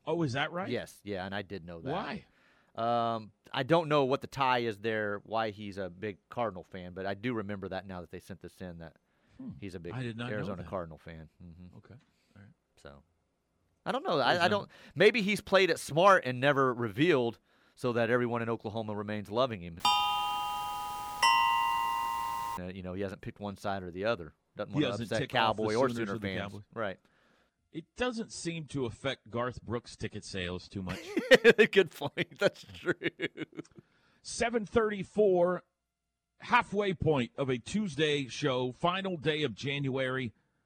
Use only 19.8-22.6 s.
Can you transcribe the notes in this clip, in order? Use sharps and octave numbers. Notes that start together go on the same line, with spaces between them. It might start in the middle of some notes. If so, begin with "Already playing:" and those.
G#5 B5 D#6 F7 G7
A#5 C6 B6 F7